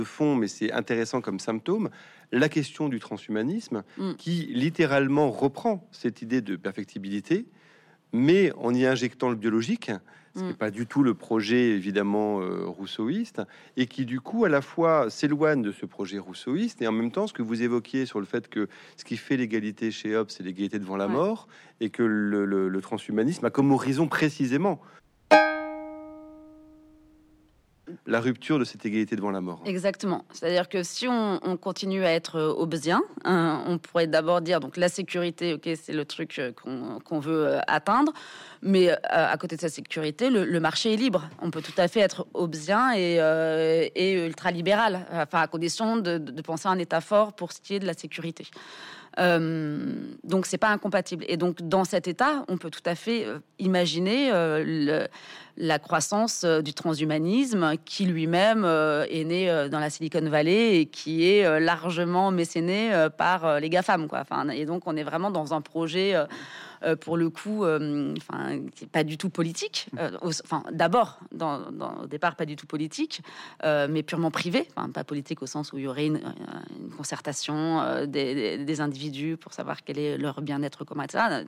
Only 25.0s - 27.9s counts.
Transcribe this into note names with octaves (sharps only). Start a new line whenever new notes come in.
D#4 G5 G#5